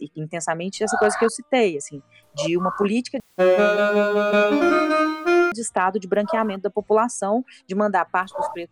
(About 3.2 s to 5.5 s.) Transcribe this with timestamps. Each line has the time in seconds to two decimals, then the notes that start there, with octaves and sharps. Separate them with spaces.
3.39 F#3
3.58 G#3
3.77 G#3
3.95 G#3
4.15 G#3
4.33 G#3
4.51 D4
4.61 F4
4.71 D#4
4.89 D#4
5.26 F4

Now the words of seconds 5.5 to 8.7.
de Estado de branqueamento da população, de mandar parte dos pretos